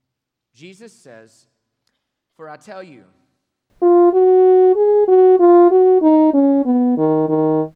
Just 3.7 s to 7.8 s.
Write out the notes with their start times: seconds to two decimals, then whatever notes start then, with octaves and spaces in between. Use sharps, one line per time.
3.82 F4
4.13 F#4
4.76 G#4
5.08 F#4
5.40 F4
5.71 F#4
6.02 D#4
6.34 C#4
6.65 B3
6.97 D#3
7.29 D#3